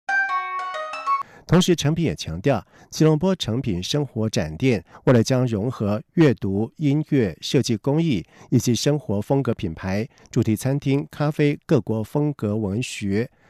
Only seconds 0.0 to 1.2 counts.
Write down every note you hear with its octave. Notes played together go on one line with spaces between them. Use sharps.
G5
F#4
F#5
D#5
E6
C#6